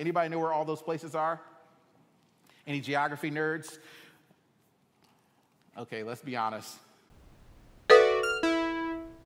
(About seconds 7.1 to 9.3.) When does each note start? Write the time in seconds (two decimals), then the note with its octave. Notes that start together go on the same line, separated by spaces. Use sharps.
7.90 F#4 A4 B4 D5 E5 D#6
8.23 F6
8.43 E4